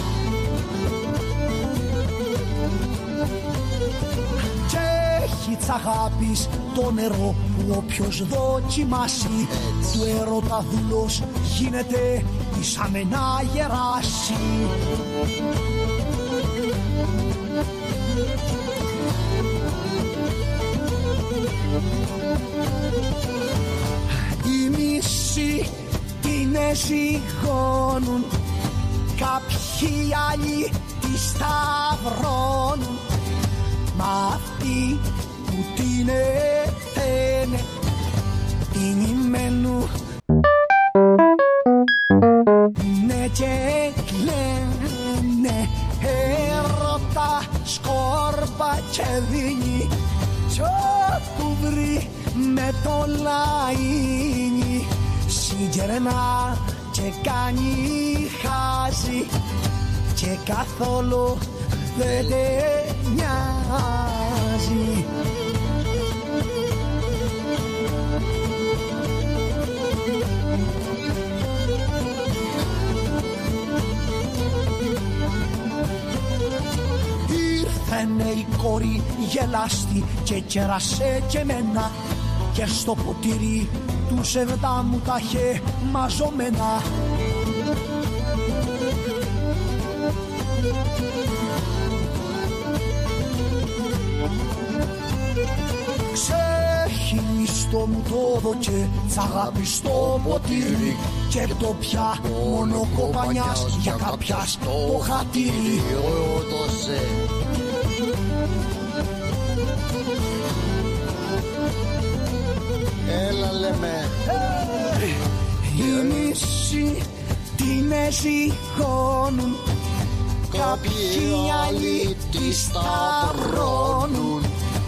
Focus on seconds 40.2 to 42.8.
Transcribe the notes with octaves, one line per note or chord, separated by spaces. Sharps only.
D#2
D5
G5
G3
E4
C#5
B3
G#6
G2
A#3
G#3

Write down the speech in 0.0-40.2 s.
Κι έχει τ' αγάπης το νερό που όποιος δοκιμάσει Του έρωτα δούλος γίνεται ήσαμε να γεράσει. Οι μισοί την ζυγώνουν Κάποιοι άλλοι τη σταυρώνουν. Μα αυτή που έφαινε τιμημένου